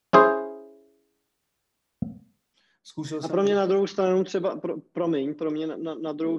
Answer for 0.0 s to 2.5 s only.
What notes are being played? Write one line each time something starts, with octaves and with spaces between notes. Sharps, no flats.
C#4 E4 G#4 C5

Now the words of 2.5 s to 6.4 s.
Zkusil a pro mě na druhou stranu třeba, pro, promiň, pro mě na, na druhou